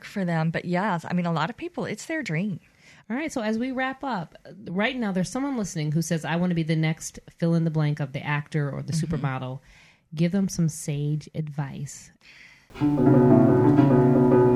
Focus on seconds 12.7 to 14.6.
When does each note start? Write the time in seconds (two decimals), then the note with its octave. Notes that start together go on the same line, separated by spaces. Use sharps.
12.81 D3
12.98 B2
13.06 C#3
13.14 B2
13.30 A2
13.48 B2
13.64 D3
13.78 C#3
13.90 B2
14.15 B2
14.31 B2